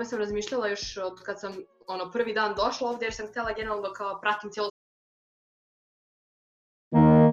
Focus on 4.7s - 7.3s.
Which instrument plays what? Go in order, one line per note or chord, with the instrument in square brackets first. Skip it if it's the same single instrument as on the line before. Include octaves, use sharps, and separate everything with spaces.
[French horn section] D#3 [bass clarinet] A#3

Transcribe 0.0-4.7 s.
sam razmišljala još od kad sam ono, prvi dan došla ovde jer sam htela generalno kao pratim cijelo